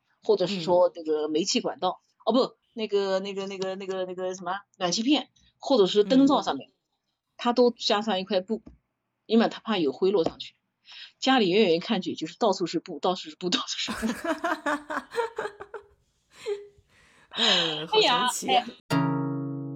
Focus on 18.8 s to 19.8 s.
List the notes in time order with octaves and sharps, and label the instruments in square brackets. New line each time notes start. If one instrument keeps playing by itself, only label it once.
[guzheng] C#3 E3 A#4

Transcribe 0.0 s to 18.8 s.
或者是说那个煤气管道，哦不，那个那个那个那个那个什么暖气片，或者是灯罩上面，它都加上一块布，因为它怕有灰落上去。家里远远一看去，就是到处是布，到处是布，到处是布。嗯，哎呀，